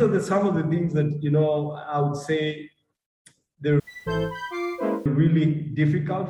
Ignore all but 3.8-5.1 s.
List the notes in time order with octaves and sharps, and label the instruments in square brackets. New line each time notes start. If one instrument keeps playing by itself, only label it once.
[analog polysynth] B6
G#1 E3 A4 C5 G6
B5 G6
F4 D6 C7
G#3 A#3 C#4 E4 B4 C5